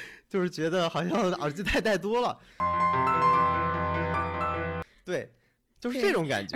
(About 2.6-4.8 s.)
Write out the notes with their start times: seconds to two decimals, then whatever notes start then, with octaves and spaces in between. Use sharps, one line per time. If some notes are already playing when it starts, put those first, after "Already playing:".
Already playing: F2 C6
2.74 F2
2.80 C6
2.93 C3
3.07 E6
3.14 E3
3.22 C6
3.33 F2 D6
3.54 E3
3.74 F2
3.94 E3
4.14 E3 D6
4.34 F2
4.41 E6
4.54 E3